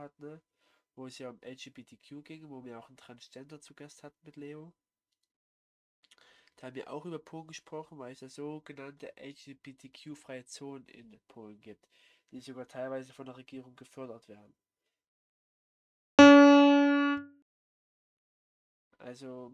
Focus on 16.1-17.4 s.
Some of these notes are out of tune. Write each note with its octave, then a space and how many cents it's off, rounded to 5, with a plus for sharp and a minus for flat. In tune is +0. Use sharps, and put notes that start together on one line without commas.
C#4 +45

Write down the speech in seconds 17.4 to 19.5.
Also